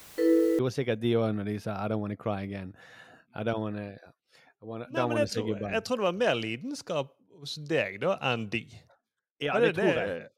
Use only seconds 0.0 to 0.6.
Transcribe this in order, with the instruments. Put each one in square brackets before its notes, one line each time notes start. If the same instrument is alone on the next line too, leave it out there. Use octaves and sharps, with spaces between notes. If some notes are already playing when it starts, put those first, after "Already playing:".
[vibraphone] E4 A4 B4